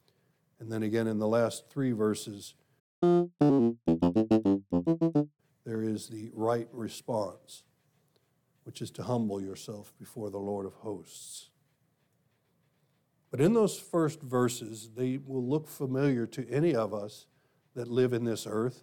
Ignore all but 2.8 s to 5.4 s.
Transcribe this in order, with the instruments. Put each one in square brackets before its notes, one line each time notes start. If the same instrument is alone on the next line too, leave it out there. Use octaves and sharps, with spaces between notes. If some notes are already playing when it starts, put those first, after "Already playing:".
[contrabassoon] F3
D3
C#3
A#2
E2
F2
A2
A2
G2
F2
E3
E3
D3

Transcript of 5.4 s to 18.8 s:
there is the right response, which is to humble yourself before the Lord of hosts. But in those first verses, they will look familiar to any of us that live in this earth.